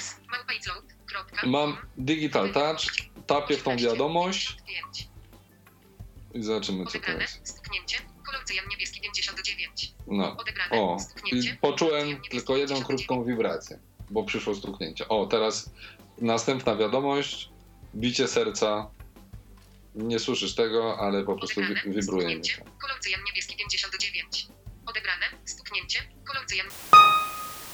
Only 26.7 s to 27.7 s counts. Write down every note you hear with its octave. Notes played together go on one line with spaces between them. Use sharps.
D#6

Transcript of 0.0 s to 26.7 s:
mam Digital Touch, tapię w tą wiadomość 5. i zobaczymy, co to jest. Kolor cyjan niebieski 59. No. Odebrane. O, Stuknięcie. poczułem tylko jedną 59. krótką wibrację, bo przyszło stuknięcie. O, teraz następna wiadomość, bicie serca. Nie słyszysz tego, ale po prostu wi- Odebrane. wibruje mi to. Kolor cyjan niebieski 59. Odebrane. Stuknięcie. Kolor cyjan